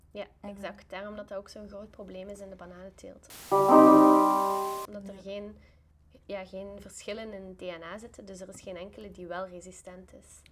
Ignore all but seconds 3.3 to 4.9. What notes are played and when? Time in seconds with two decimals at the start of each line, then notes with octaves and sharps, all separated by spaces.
3.51 G3
3.68 C4 D#4 G4
3.87 G3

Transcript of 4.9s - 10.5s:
Omdat er Ja. geen, ja, geen verschillen in DNA zitten, dus er is geen enkele die wel resistent is.